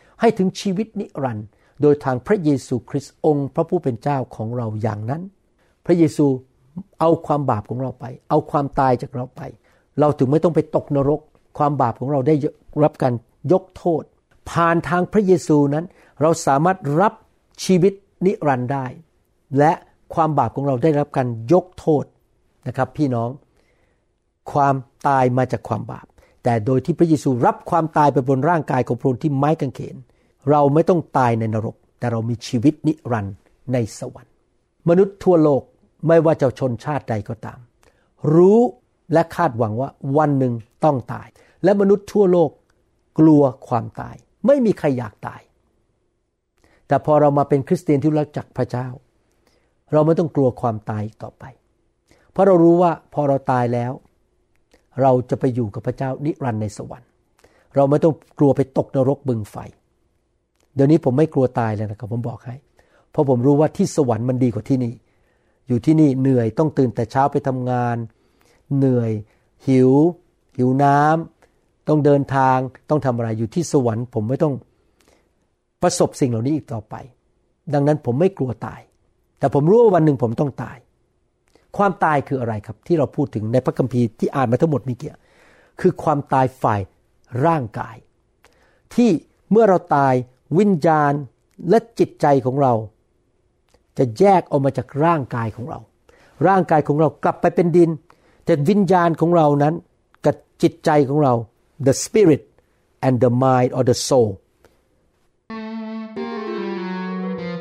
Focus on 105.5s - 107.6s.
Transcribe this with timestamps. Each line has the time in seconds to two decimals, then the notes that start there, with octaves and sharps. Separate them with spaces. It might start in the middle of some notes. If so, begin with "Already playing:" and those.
Already playing: A3
106.16 A#3 G4
106.32 G#4
106.37 A3
106.47 F4
106.58 G3 F#4
106.77 F#3 G4
106.93 A4
107.08 A#4
107.23 B4
107.38 F3